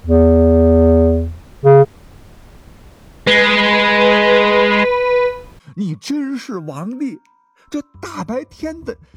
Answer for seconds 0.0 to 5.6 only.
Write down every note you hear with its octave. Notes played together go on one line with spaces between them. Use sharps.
E2
C#3
G#3 B4